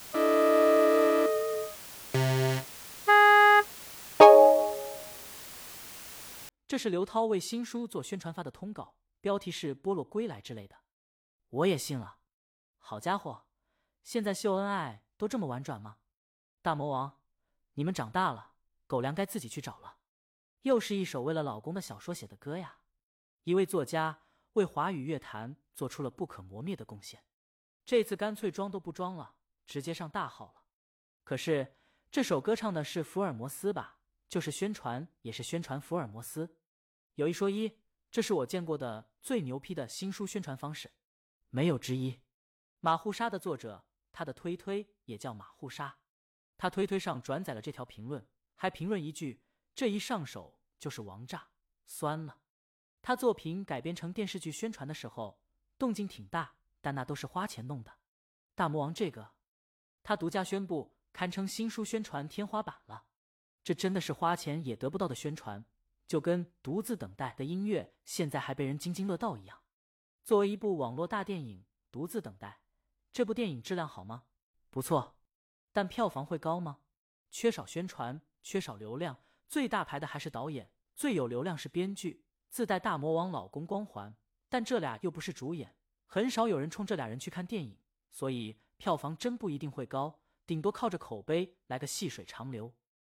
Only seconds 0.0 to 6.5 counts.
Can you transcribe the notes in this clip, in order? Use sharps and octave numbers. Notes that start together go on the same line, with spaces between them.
D4 E4 A4 D#5
C3
G#4
D#4 G#4 C#5 D#5 G#5